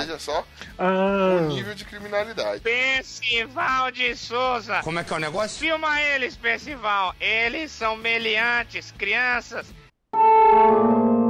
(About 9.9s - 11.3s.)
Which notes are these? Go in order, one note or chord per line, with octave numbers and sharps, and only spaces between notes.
A4
G#4
A3
A#2
C5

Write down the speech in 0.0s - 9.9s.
Veja só o Ah, nível de criminalidade. Percival de Souza. Como é que é o negócio? Filma eles, Percival. Eles são meliantes, crianças.